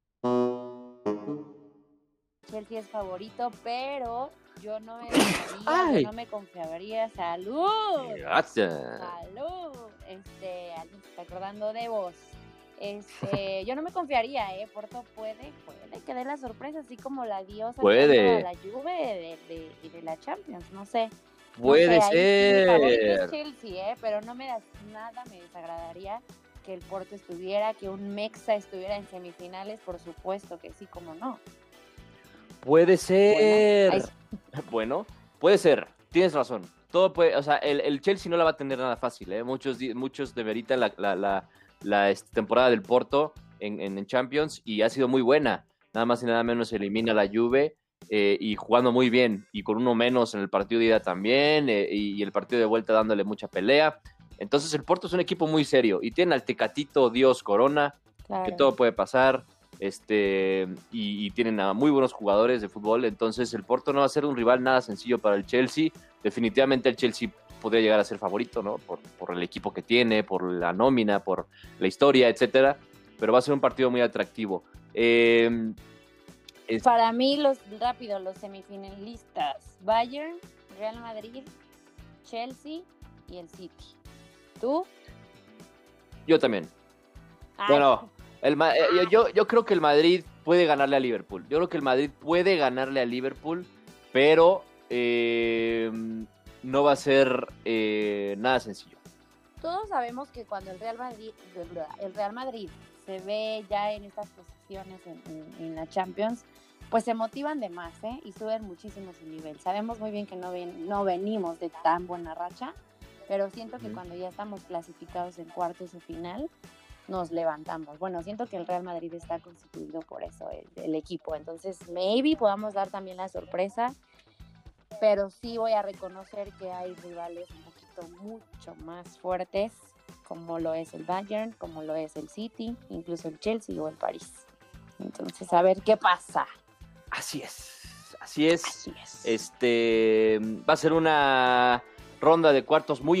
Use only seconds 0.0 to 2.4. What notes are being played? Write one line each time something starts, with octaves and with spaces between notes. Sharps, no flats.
B2
G#2
D3